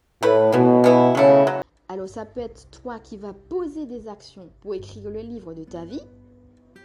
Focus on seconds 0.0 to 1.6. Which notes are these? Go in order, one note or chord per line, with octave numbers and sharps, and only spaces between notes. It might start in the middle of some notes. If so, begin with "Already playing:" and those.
A2 A3 E4 B4
B2 E3 B3 E4
E3 B3 E4
C#3 F#3 A3 E4
F#3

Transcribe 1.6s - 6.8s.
Alors ça peut être toi qui vas poser des actions pour écrire le livre de ta vie.